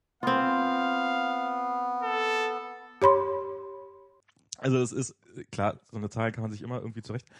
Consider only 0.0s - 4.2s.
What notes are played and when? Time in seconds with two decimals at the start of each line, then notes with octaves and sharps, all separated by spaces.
0.23 B3 C4 F4 F5
2.02 A4
3.02 G4 C#5 B5 C6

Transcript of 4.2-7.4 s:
also es ist, klar, so eine Zahl kann man sich immer irgendwie zurecht.